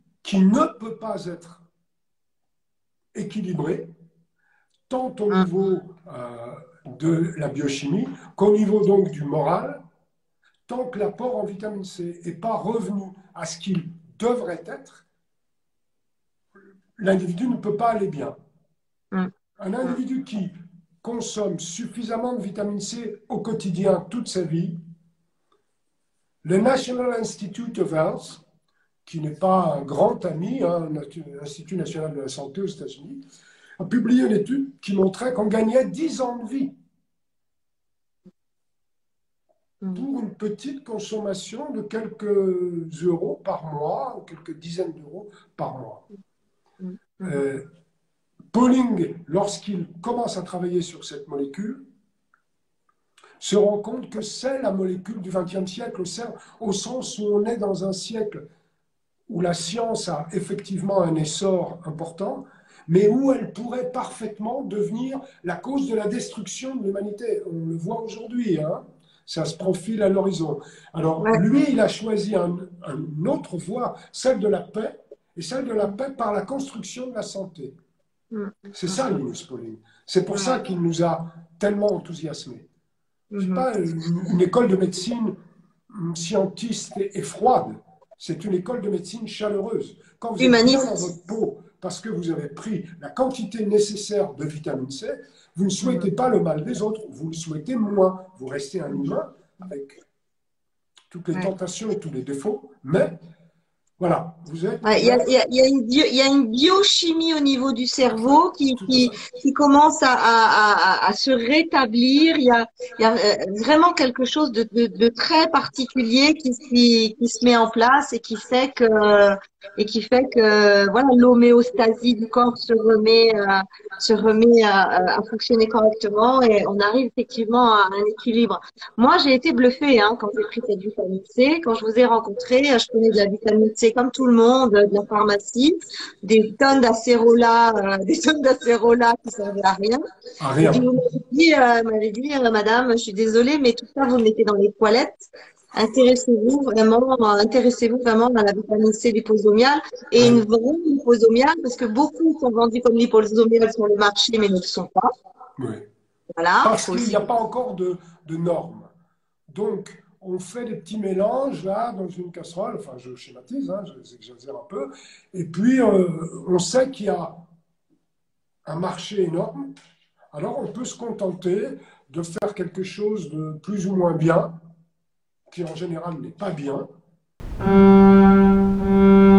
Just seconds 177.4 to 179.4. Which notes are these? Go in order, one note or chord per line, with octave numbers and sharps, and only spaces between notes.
G3
G3